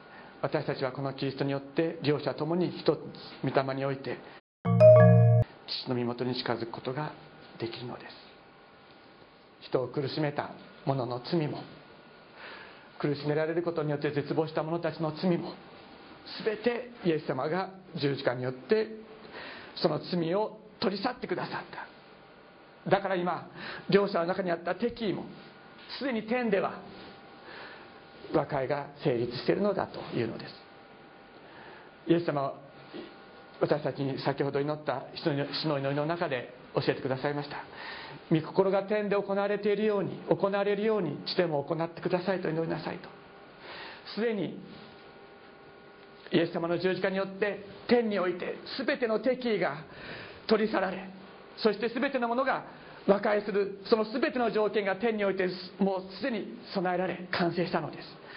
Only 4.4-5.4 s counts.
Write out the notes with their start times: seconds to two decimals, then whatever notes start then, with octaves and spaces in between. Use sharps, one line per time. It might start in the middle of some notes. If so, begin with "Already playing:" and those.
4.65 A#2 F3
4.80 D#5
4.96 A#2 F3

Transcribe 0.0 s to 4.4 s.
私たちはこのキリストによって両者ともに一つ御霊において